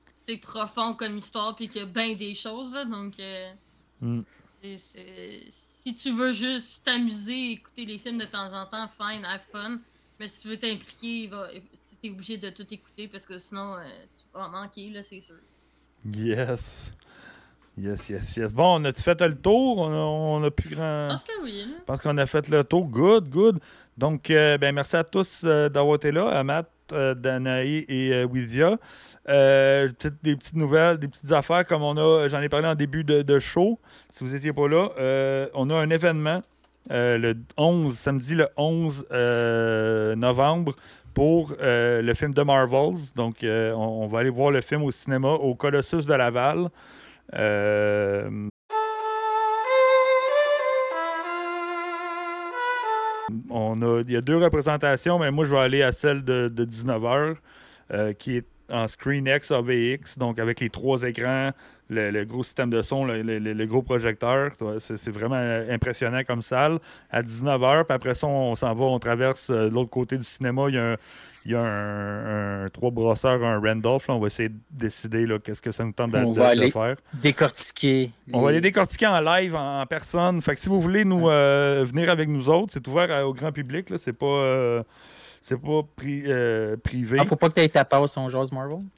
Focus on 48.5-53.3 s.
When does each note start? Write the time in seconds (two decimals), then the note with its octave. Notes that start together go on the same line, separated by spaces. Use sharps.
48.71 A4
49.03 A4
49.67 C5
50.31 D5
50.62 C5
50.94 E4
51.26 F4
52.54 B4
52.86 A4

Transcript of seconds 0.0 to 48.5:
profond comme histoire, puis qu'il y a bien des choses, là, donc. euh, Mm. si tu veux juste t'amuser, écouter les films de temps en temps, fine, have fun. Mais si tu veux t'impliquer, t'es obligé de tout écouter parce que sinon, euh, tu vas en manquer, là, c'est sûr. Yes. Yes, yes, yes. Bon, on a-tu fait le tour? On a, on a plus grand. Je pense que oui, là. Je pense qu'on a fait le tour. Good, good. Donc, euh, ben, merci à tous euh, d'avoir été là, à Matt, euh, Danae et euh, Wizia. Euh, peut-être des petites nouvelles, des petites affaires comme on a, j'en ai parlé en début de, de show. Si vous n'étiez pas là, euh, on a un événement euh, le 11, samedi le 11 euh, novembre pour euh, le film de Marvels. Donc, euh, on, on va aller voir le film au cinéma au Colossus de Laval. Euh,